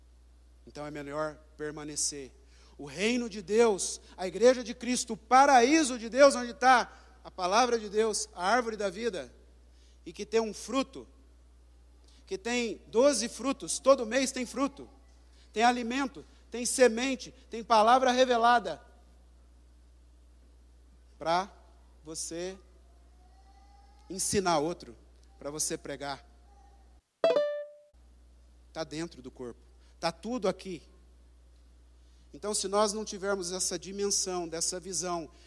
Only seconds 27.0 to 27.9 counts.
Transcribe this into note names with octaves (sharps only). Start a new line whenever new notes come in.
E5
B4
D5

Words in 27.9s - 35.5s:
Está dentro do corpo, está tudo aqui. Então, se nós não tivermos essa dimensão, dessa visão